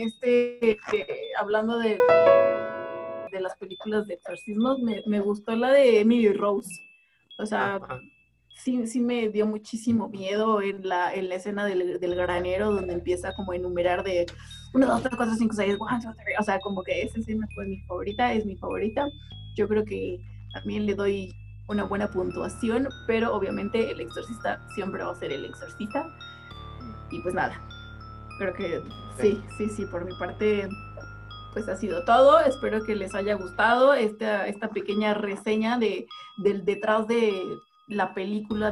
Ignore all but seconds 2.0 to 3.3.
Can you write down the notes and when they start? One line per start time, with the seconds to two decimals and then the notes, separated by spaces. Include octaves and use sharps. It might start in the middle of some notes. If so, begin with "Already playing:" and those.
Already playing: B4
2.09 E5
2.26 C#5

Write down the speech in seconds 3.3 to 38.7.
de las películas de exorcismos, me, me gustó la de Emily Rose. O sea, Ajá. sí, sí me dio muchísimo miedo en la, en la escena del, del granero donde empieza como a enumerar de 1, 2, 3, 4, 5, 6, 1, 2, 3, o sea, como que esa escena fue mi favorita, es mi favorita. Yo creo que también le doy una buena puntuación, pero obviamente el exorcista siempre va a ser el exorcista. Y pues nada, creo que sí, sí, sí, por mi parte pues ha sido todo. Espero que les haya gustado esta, esta pequeña reseña de, del detrás de la película